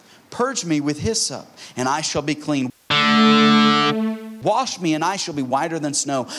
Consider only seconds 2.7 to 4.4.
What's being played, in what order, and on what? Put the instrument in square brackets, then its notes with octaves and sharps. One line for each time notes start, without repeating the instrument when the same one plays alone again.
[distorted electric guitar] D3 [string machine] A3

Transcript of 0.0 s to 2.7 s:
Purge me with hyssop, and I shall be clean.